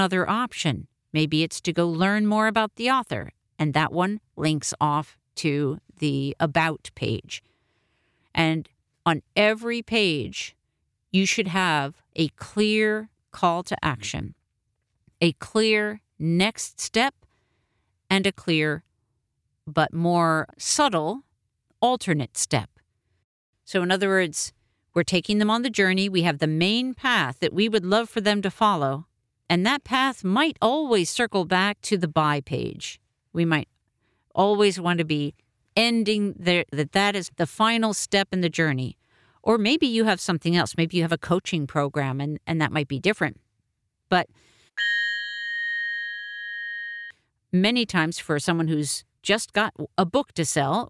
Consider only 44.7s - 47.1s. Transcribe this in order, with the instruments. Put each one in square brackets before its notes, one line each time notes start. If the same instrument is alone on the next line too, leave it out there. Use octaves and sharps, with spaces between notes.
[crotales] G#6 A#6 F#7 G7